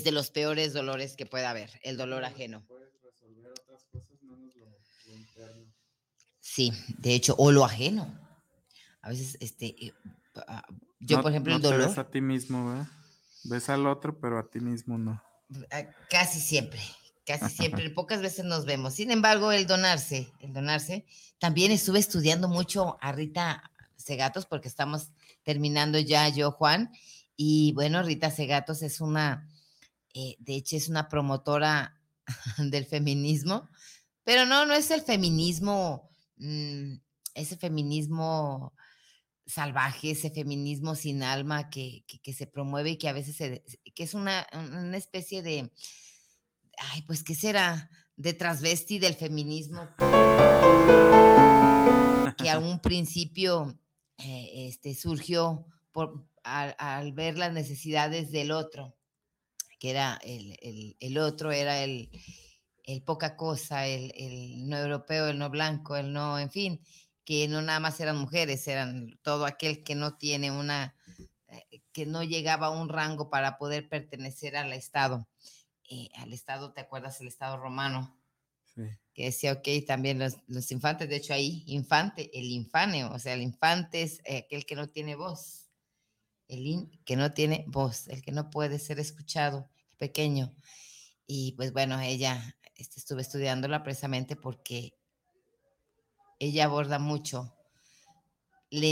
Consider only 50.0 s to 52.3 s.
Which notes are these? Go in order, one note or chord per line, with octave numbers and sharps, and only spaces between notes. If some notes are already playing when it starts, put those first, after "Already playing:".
Already playing: C#2 C5
A3 C#5
C#2 D5
E3 C5
A3 B4
A3 A4
C#3 A4
C#3
B3